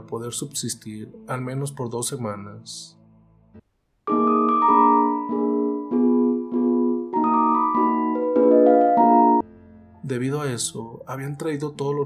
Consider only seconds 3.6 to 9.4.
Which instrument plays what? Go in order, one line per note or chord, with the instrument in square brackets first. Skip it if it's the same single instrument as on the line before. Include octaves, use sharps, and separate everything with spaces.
[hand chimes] A#3 D#4 G#4 D6
D#6
D6
A#5
A#3 D4 G#4 B5
A#3 D4 G#4
B3 F4 G#4
B3 F4 G#4
A#3 D#4 F#4 A#5
D#6
D6
B5
A#3 D#4 F#4 B5
B4
A#3 D4 F4 G#4 B4
D#5
F5
F5
A#3 D4 F4 G#4 A#5